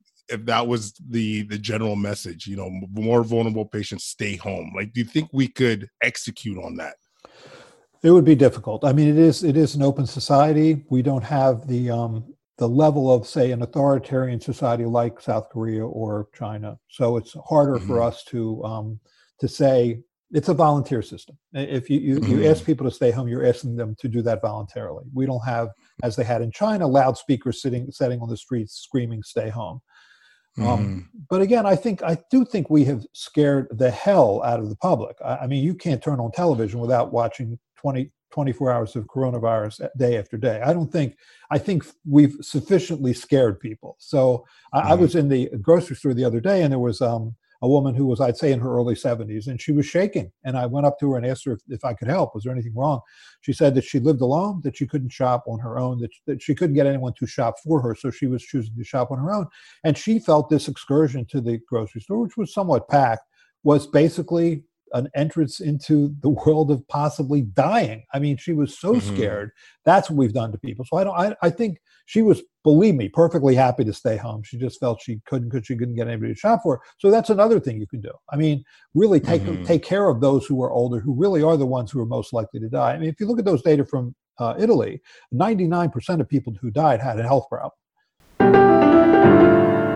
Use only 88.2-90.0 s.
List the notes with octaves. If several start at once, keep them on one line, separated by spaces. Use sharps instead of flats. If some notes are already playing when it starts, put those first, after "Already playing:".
B1 B2 G3 G4
G4
E4
D4
E4
E4
G4
A1 G2 D3 G3 F4
E4
F4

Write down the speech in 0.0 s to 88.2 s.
if that was the the general message you know more vulnerable patients stay home. Like do you think we could execute on that? It would be difficult. I mean it is it is an open society. We don't have the um the level of, say, an authoritarian society like South Korea or China. So it's harder mm-hmm. for us to um, to say it's a volunteer system. If you you, mm-hmm. you, ask people to stay home, you're asking them to do that voluntarily. We don't have, as they had in China, loudspeakers sitting setting on the streets screaming "Stay home." Um, mm-hmm. Um, but again, I think I do think we have scared the hell out of the public. I, I mean, you can't turn on television without watching 20, 24 hours of coronavirus day after day. I don't think, I think we've sufficiently scared people. So I, mm-hmm. I was in the grocery store the other day and there was um, a woman who was, I'd say, in her early 70s, and she was shaking. And I went up to her and asked her if, if, I could help. Was there anything wrong? She said that she lived alone, that she couldn't shop on her own, that, that she couldn't get anyone to shop for her. So she was choosing to shop on her own. And she felt this excursion to the grocery store, which was somewhat packed, was basically an entrance into the world of possibly dying. I mean, she was so mm-hmm. scared. That's what we've done to people. So I don't. I, I think she was, believe me, perfectly happy to stay home. She just felt she couldn't because she couldn't get anybody to shop for her. So that's another thing you can do. I mean, really take mm-hmm. take care of those who are older, who really are the ones who are most likely to die. I mean, if you look at those data from uh, Italy, 99% of people who died had a health problem.